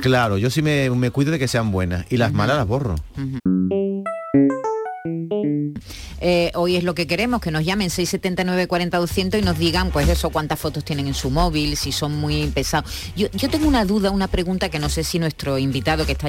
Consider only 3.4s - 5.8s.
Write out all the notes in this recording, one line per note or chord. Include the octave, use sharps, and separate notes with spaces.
F#2
G3
E5
C#3
C5
A4
F#5
E3
G#3
D3